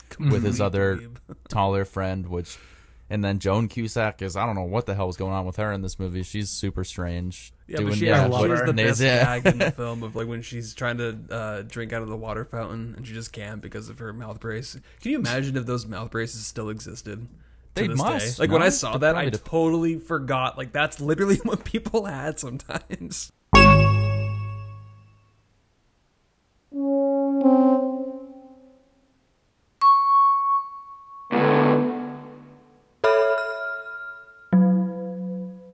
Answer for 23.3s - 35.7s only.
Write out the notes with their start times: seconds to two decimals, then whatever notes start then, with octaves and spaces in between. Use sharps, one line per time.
23.53 G#1 C#5 E7
26.75 C#4
27.42 C4
29.81 C#6
31.32 C#2 A2 D3 B3
33.04 A4 C#5 E5 B5 F6
33.38 F6
34.53 F#3